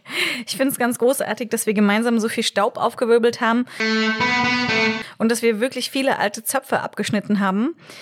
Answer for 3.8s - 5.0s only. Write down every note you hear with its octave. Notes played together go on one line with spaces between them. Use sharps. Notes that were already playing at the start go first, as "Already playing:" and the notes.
Already playing: A3
B3
B3
A3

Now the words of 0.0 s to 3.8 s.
Ich finde es ganz großartig, dass wir gemeinsam so viel Staub aufgewirbelt haben